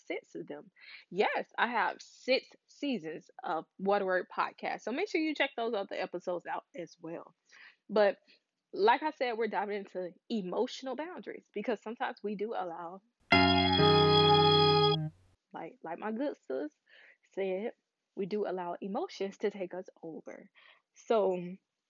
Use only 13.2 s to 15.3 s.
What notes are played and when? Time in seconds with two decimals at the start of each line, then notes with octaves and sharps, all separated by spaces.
13.32 F#2 F5 G#5
13.79 D#3 G#4